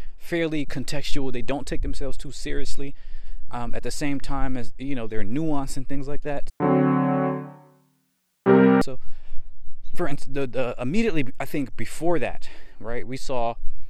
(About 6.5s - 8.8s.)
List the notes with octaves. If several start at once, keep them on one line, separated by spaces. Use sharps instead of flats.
D3 F#3 C4
C3 G3 C4 G4 A#4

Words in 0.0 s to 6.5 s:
fairly contextual. They don't take themselves too seriously. Um, at the same time as you know, they're nuanced and things like that.